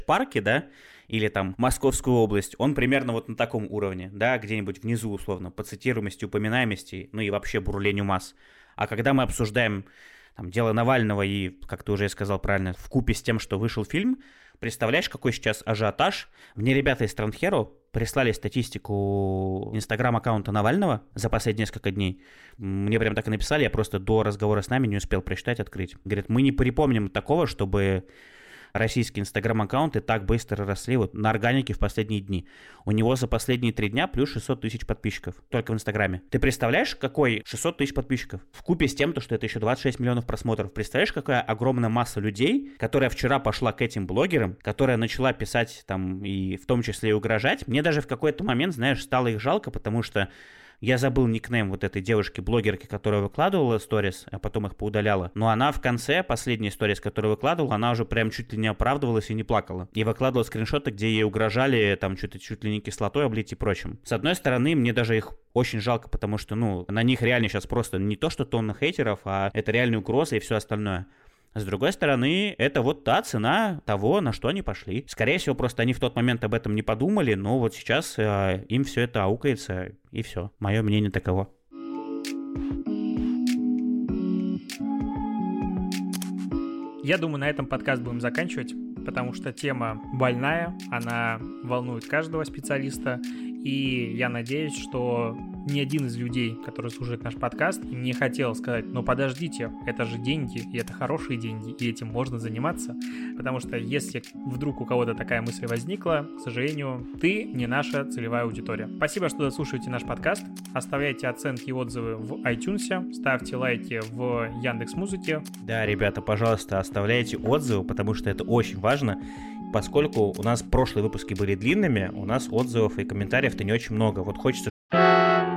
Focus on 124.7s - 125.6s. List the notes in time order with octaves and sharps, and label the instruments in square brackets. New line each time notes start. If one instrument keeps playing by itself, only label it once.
[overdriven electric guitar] F2 [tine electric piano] F3 [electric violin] F#4 G#4 [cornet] E5